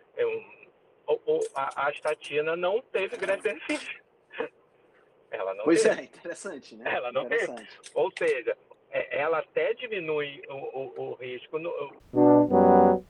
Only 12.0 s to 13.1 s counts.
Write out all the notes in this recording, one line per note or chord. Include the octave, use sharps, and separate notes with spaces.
B2 D4
F#2 F#3 G3 B3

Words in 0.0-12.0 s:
É um, a, a, estatina não teve grande benefício. Ela não pois teve. é, interessante, né? Ela não teve. Ou seja, é, ela até diminui o, o, o risco, no,